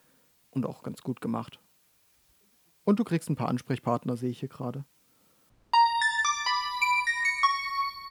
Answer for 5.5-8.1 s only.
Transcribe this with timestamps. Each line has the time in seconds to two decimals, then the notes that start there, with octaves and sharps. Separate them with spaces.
5.73 A#5
6.01 A6
6.25 D6
6.46 B5
6.82 D7
7.07 A#6
7.25 C#7
7.43 C#6